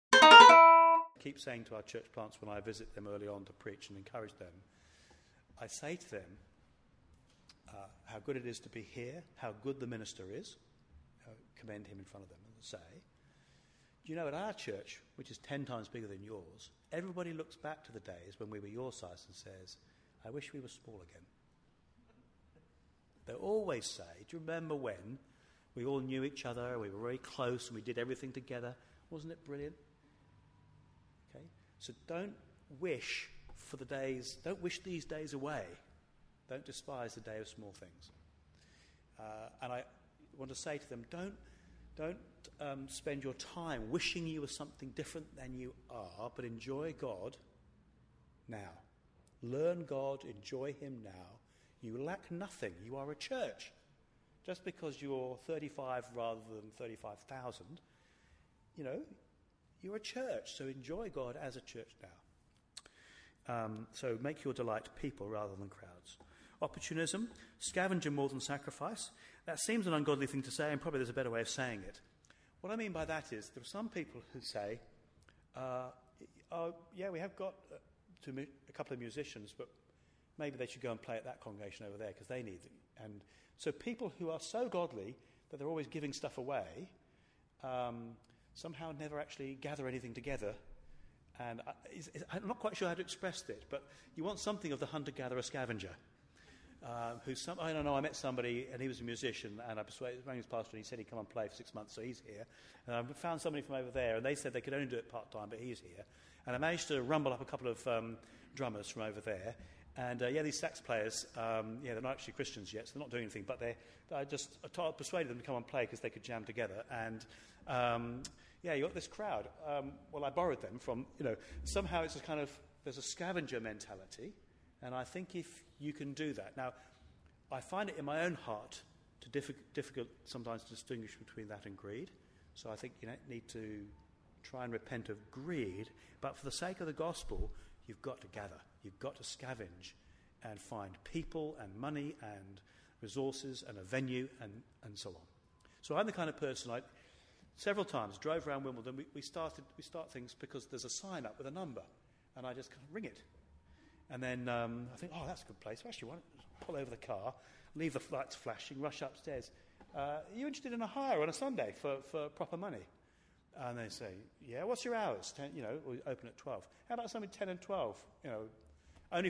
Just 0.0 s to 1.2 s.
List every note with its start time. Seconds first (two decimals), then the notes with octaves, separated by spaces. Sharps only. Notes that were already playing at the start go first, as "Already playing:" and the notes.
0.13 C5
0.22 D#4
0.31 A#4
0.40 B4
0.49 E4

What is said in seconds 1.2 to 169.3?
keep saying to our church plants when I visit them early on to preach and encourage them, I say to them uh, how good it is to be here, how good the minister is, uh, commend him in front of them, and say, Do you know, at our church, which is 10 times bigger than yours, everybody looks back to the days when we were your size and says, I wish we were small again. They always say, Do you remember when we all knew each other, we were very close, and we did everything together? Wasn't it brilliant? Okay? So don't wish for the days, don't wish these days away. Don't despise the day of small things. Uh, and I want to say to them, don't, don't um, spend your time wishing you were something different than you are, but enjoy God now. Learn God, enjoy Him now. You lack nothing. You are a church. Just because you're 35 rather than 35,000, you know, you're a church, so enjoy God as a church now. Um, so make your delight people rather than crowds. Opportunism, scavenger more than sacrifice. That seems an ungodly thing to say, and probably there's a better way of saying it. What I mean by that is there are some people who say, uh, oh, yeah, we have got uh, a couple of musicians, but maybe they should go and play at that congregation over there because they need them. And so people who are so godly that they're always giving stuff away. Um, somehow never actually gather anything together. And I, am not quite sure how to express it, but you want something of the hunter gatherer scavenger. Uh, who's some, I don't know, I met somebody and he was a musician and I persuaded, rang his pastor and he said he'd come and play for six months, so he's here. And I found somebody from over there and they said they could only do it part time, but he's here. And I managed to rumble up a couple of um, drummers from over there and uh, yeah, these sax players, um, yeah, they're not actually Christians yet, so they're not doing anything, but I just persuaded them to come and play because they could jam together. And um, yeah, you got this crowd. Um, well, I borrowed them from, you know, somehow it's a kind of, there's a scavenger mentality, and I think if you can do that. Now, I find it in my own heart to diffi- difficult sometimes to distinguish between that and greed. So I think you know, need to try and repent of greed, but for the sake of the gospel, you've got to gather. You've got to scavenge and find people and money and resources and a venue and, and so on. So I'm the kind of person I several times drove around Wimbledon. We, we, started, we start things because there's a sign up with a number, and I just kind of ring it. And then um, I think, oh, that's a good place. Actually, why don't pull over the car, leave the lights flashing, rush upstairs. Uh, are you interested in a hire on a Sunday for, for proper money? And they say, yeah, what's your hours? Ten, you know, we open at 12. How about something 10 and 12? You know, only